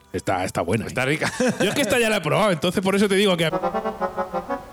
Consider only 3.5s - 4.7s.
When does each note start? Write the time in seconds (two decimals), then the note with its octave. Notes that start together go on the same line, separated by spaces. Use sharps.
3.51 E3 F#3
3.62 F3 G3
3.73 G3 A3
3.84 G3 A3
4.00 F#3 G#3
4.16 F#3 G#3
4.33 F3 G3
4.49 B3 C#4